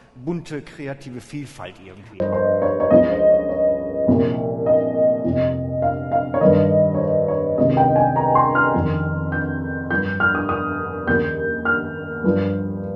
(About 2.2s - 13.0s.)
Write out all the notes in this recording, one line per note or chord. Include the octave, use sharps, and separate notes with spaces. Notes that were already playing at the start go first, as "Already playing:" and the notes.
Already playing: G2 F3 C5 C#5 D#5
C5
C#5
C#5
C#2 C#3 F3 D#5
C5
C#5
C#5
C2 A#2 F3
D#5
F2 C3 F3
F5
F5
C#5
G2 D#3 D#5
C#5
C5
C#5
C#2 C3 D#3 D#5
G5
G#5
A#5
C6
F6
F2 D#3
G6
G2 F3 G6
F6
D#6
D#6
D#2 C#3 F3 G6
F6
G2 F3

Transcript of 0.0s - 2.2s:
bunte kreative Vielfalt irgendwie.